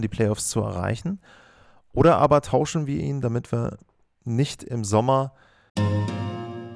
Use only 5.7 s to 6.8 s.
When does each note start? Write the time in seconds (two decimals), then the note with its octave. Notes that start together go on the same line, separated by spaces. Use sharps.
5.77 G#2
6.08 A#2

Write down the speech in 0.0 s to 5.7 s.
die Playoffs zu erreichen? Oder aber tauschen wir ihn, damit wir nicht im Sommer